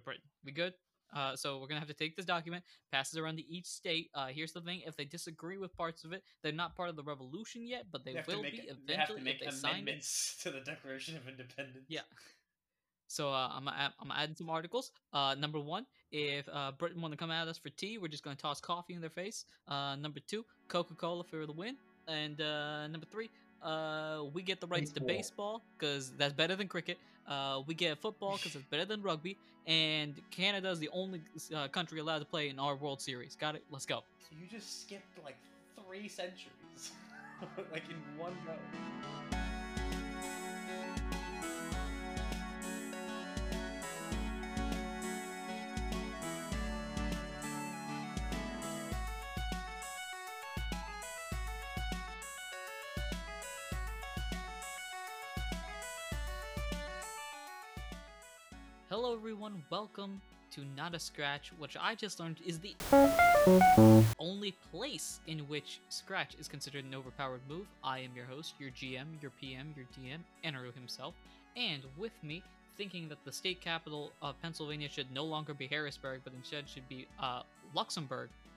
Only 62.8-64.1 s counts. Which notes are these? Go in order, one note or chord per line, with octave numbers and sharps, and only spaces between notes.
C#4
E5
F5
D5
F#3
F#5
A2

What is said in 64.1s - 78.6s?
only place in which Scratch is considered an overpowered move. I am your host, your GM, your PM, your DM, Anaru himself, and with me, thinking that the state capital of Pennsylvania should no longer be Harrisburg, but instead should be uh, Luxembourg.